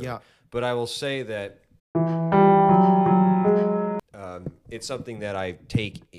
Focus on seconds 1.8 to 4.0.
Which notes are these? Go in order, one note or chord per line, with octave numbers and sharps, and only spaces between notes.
E3
G3
F#3
F#3
G#3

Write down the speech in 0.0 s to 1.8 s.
Yeah. but I will say that